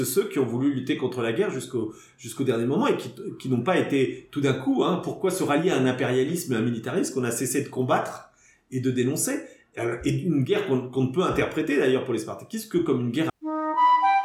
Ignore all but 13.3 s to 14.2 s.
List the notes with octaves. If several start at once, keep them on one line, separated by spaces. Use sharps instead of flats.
D#4
B5
G5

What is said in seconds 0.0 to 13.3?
ceux qui ont voulu lutter contre la guerre jusqu'au jusqu'au dernier moment et qui, qui n'ont pas été tout d'un coup. Hein, pourquoi se rallier à un impérialisme et un militarisme qu'on a cessé de combattre et de dénoncer? Et une guerre qu'on ne peut interpréter d'ailleurs pour les Spartakistes que comme une guerre